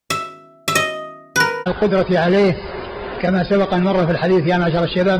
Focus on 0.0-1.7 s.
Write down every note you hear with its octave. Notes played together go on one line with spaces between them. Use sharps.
E5
E5
D#5
A#4 B4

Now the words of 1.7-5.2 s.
القدرة عليه. كما سبق أن مر في الحديث يا معشر الشباب